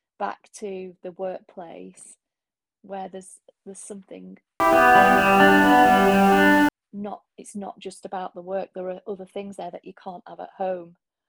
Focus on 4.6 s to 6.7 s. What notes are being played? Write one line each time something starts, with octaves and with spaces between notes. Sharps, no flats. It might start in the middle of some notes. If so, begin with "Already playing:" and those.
Already playing: E4 G4
B3
G3
G3
D4
B3
G3
G3
D4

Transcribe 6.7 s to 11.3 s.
not it's not just about the work there are other things there that you can't have at home